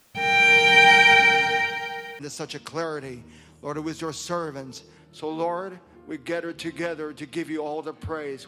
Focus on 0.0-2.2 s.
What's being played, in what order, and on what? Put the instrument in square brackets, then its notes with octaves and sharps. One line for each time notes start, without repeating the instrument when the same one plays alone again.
[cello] A#4 G5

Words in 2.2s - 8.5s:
to such a clarity, Lord, with your servants. So, Lord, we gather together to give you all the praise.